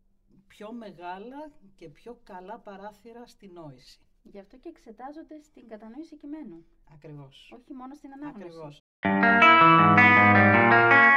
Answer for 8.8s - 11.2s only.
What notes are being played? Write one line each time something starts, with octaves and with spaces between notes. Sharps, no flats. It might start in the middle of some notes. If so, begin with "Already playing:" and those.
G2
A#3
E4
E3
G#2
B3
G#2
G3
A#2
A#3
C#4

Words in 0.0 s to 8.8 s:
πιο μεγάλα και πιο καλά παράθυρα στη νόηση. Γι' αυτό και εξετάζονται στην κατανόηση κειμένου. Ακριβώς. Όχι μόνο στην ανάγνωση. Ακριβώς.